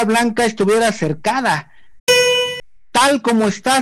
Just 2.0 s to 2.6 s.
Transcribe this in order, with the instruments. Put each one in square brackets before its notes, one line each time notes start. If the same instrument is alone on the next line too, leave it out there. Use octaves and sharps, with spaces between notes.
[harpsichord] B4